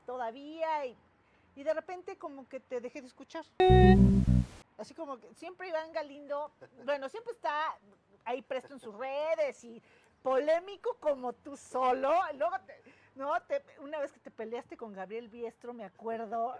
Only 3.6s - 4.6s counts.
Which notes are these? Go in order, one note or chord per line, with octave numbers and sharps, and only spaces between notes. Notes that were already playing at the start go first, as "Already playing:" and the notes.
Already playing: F#4
B1
G3
B1
B1
B1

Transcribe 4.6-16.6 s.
Así como que siempre Iván Galindo, bueno, siempre está ahí presto en sus redes y polémico como tú solo. Luego, no, una vez que te peleaste con Gabriel Biestro, me acuerdo.